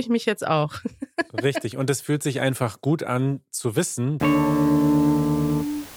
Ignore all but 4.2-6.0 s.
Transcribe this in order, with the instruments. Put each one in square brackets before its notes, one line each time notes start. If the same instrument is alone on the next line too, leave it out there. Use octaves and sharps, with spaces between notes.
[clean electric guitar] D#2 D3 C#5 [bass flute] D4